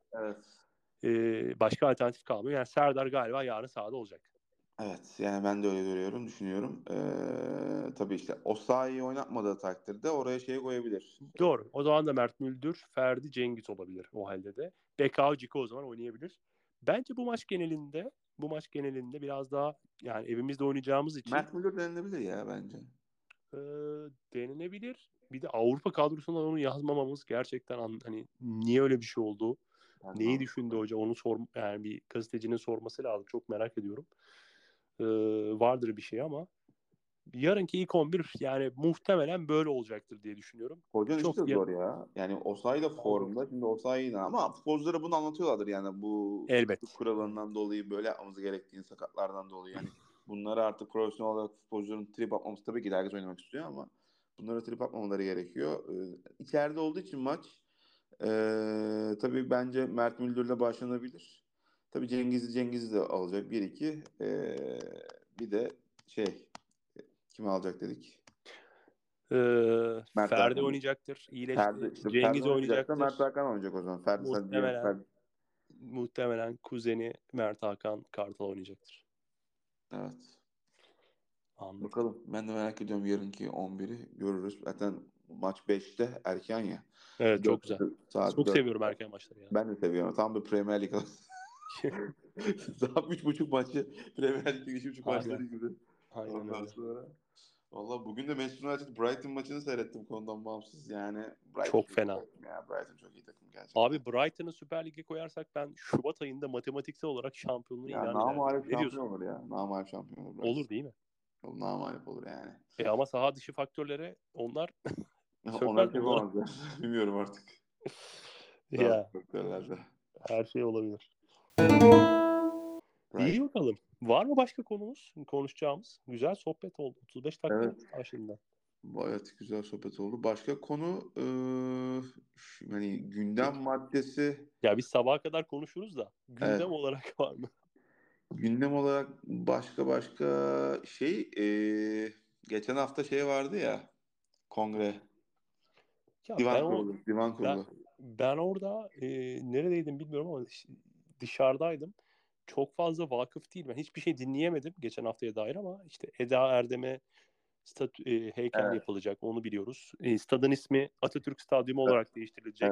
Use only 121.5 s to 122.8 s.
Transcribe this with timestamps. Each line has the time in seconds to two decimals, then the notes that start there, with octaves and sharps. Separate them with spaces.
121.58 E3
121.69 D4
121.80 A#3
121.92 E4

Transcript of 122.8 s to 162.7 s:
Brighton. İyi bakalım. Var mı başka konumuz konuşacağımız? Güzel sohbet oldu. 35 dakika Evet. aşında. Gayet güzel sohbet oldu. Başka konu şu- hani gündem maddesi Ya biz sabaha kadar konuşuruz da gündem Evet. olarak var mı? gündem olarak başka başka şey eee, geçen hafta şey vardı ya kongre Ya divan ben, o, kurulu divan kurulu. ben orada e, neredeydim bilmiyorum ama dışarıdaydım. Çok fazla vakıf değil. Ben hiçbir şey dinleyemedim geçen haftaya dair ama işte Eda Erdem'e statü, e, heykel Evet. yapılacak onu biliyoruz. E, stadın ismi Atatürk Stadyumu olarak değiştirilecek.